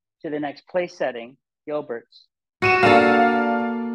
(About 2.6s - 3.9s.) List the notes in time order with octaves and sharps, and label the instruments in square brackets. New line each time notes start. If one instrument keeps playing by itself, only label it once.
[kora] F#4 [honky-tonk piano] C#7 D#7 E7
[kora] A#3 A4 [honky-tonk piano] D4 F5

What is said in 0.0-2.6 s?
to the next place setting, Gilbert's,